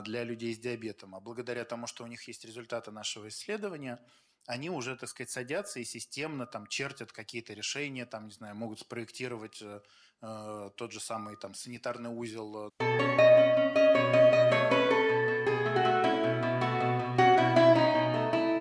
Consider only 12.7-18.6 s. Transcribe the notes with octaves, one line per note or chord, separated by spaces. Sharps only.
B2 A4
C#4 C#5
B2 D#5
C#4
C#4
C#4 D#5
B2 C#5
C#4 D#5
B2 D#5
A3 C#5
C#4 B4
C#4 A4
B2
B2
B2 G#4
A3
F#4
A3
C#4 E4
B2
B2
A3 F#4
B2
B2
C#4 F#4
B2 E4
B2 E4
C#4 D#4
B2
A3
A3 E4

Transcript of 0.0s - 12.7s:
для людей с диабетом. А благодаря тому, что у них есть результаты нашего исследования– они уже, так сказать, садятся и системно там чертят какие-то решения, там, не знаю, могут спроектировать э, э тот же самый там санитарный узел